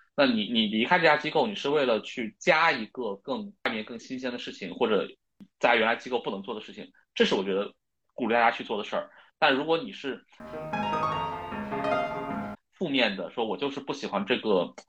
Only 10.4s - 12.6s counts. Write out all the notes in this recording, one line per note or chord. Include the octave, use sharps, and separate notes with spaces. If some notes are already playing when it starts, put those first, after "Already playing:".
Already playing: D#2
D#3
G#2 G#5
A#5
D#3 D#6
C#6
F2 A#5
F3
C#2
C#3 F3
D#5
D#2 F5
C#3 F3
G#2